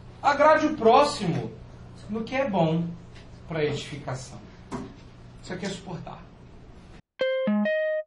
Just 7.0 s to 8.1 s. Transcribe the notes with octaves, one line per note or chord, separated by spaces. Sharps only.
C5
G#3
D#5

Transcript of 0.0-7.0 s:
agrade o próximo no que é bom para edificação. Isso aqui é suportar.